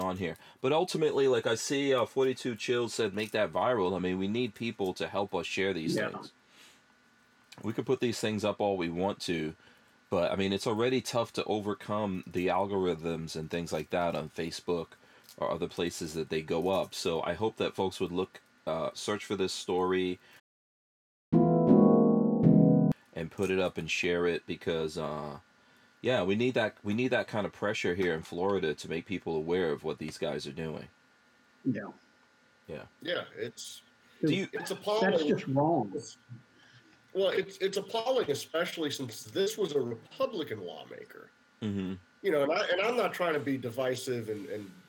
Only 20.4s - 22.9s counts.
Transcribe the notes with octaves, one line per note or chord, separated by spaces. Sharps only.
E3 A3 B3 E4 F4
G#3 A#3 C4 D4 F#4
C#3 E3 G#3 B3